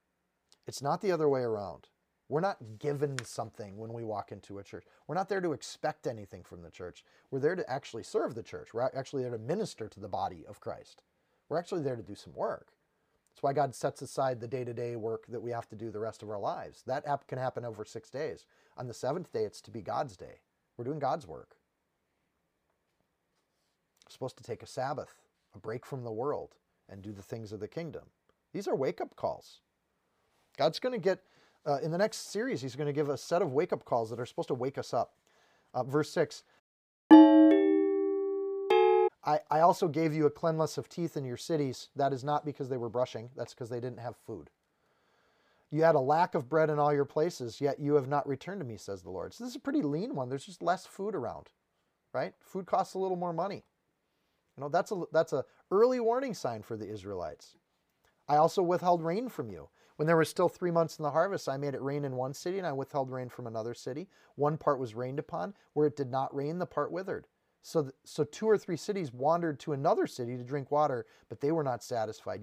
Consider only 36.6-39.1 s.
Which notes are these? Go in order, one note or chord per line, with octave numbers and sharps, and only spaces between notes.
D#4 C#5 E5
G4
F#4 A4 G#5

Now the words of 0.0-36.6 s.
It's not the other way around. We're not given something when we walk into a church. We're not there to expect anything from the church. We're there to actually serve the church. We're actually there to minister to the body of Christ. We're actually there to do some work. That's why God sets aside the day to day work that we have to do the rest of our lives. That can happen over six days. On the seventh day, it's to be God's day. We're doing God's work. We're supposed to take a Sabbath, a break from the world, and do the things of the kingdom. These are wake up calls. God's going to get, uh, in the next series, He's going to give a set of wake up calls that are supposed to wake us up. Uh, verse 6